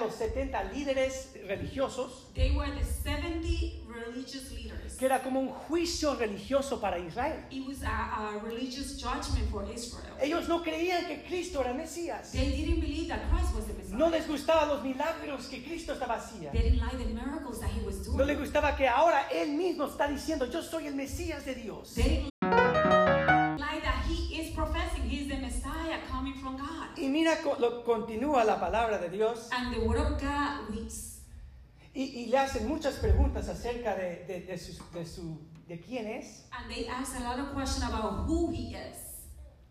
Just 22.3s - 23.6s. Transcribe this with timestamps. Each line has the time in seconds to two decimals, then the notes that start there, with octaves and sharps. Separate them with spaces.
22.42 F#3
22.52 A#4
22.57 B4
22.64 D#2
22.74 D#5
22.85 F#3
22.91 D#5
23.06 D#2 C#5
23.28 D#3 F#5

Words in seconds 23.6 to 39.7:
like that he is professing he is the Messiah coming from God. Y mira, lo, continúa la palabra de Dios And the word of God reads. Y, y le hacen muchas preguntas acerca de, de, de su, de, su- de quién es. And they ask a lot of questions about who he is.